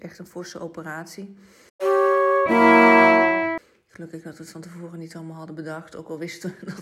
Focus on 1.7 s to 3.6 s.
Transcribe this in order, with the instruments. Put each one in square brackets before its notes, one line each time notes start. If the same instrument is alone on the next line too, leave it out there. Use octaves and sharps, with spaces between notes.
[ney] G4 [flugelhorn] C#5
[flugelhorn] F#3 [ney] A#3 [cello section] E4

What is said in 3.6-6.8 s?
Gelukkig dat we het van tevoren niet allemaal hadden bedacht, ook al wisten we dat